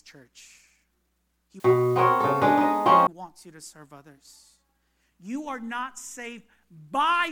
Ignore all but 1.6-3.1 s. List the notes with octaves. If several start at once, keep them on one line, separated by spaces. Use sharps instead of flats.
B2
B3 C4 A#4 C#5
C#3 A4
G#3 D4 A4 B4
D#4 D#5
F3 C4 C#4 D#4